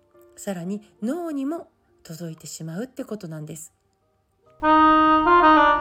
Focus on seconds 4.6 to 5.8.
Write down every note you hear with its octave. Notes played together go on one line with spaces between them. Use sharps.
D#4
F4
D#4
D4